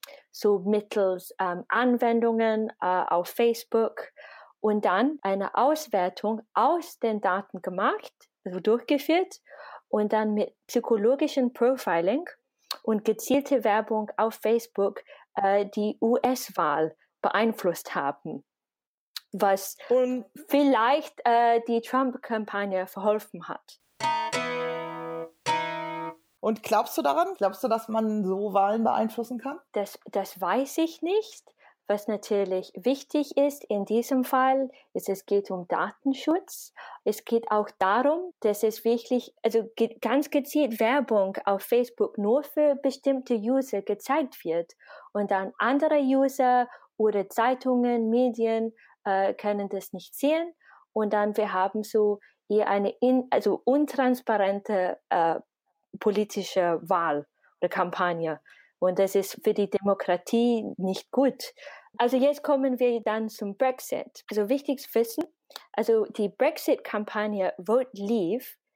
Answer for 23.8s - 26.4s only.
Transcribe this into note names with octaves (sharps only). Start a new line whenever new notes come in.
A3 D#4
E3 B3 D#4 E4
E3 D#4 E4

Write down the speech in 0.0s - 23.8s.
So mittels ähm, Anwendungen äh, auf Facebook und dann eine Auswertung aus den Daten gemacht, also durchgeführt und dann mit psychologischem Profiling und gezielte Werbung auf Facebook äh, die US-Wahl beeinflusst haben, was und vielleicht äh, die Trump-Kampagne verholfen hat.